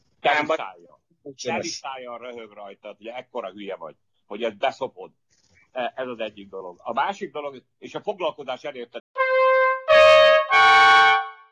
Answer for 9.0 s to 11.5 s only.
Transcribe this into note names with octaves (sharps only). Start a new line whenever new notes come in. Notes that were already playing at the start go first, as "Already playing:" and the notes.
C5
C#5 D#5
A4 F#5 G5 C#6